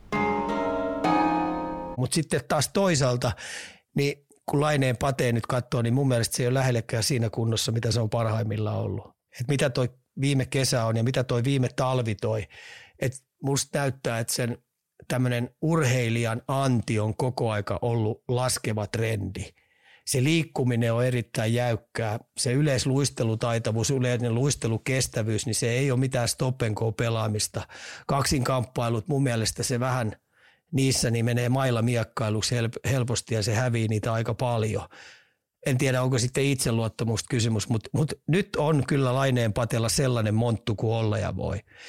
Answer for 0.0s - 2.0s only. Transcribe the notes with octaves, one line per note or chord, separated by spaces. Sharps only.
G2 F#3 G#3
G#3 C#4 A#4 E5
F2 F3 D#4 D5 F#5 G#5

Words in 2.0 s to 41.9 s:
Mutta sitten taas toisaalta, niin kun Laineen Pate nyt katsoo, niin mun mielestä se ei ole lähellekään siinä kunnossa, mitä se on parhaimmillaan ollut. Et mitä toi viime kesä on ja mitä toi viime talvi toi. Et musta näyttää, että sen tämmöinen urheilijan anti on koko aika ollut laskeva trendi. Se liikkuminen on erittäin jäykkää. Se yleisluistelutaitavuus, yleinen luistelukestävyys, niin se ei ole mitään stop pelaamista. Kaksinkamppailut, mun mielestä se vähän niissä niin menee mailla miekkailuksi helposti ja se hävii niitä aika paljon en tiedä onko sitten itseluottamusta kysymys, mutta, mutta nyt on kyllä Laineen patella sellainen monttu kuin olla ja voi.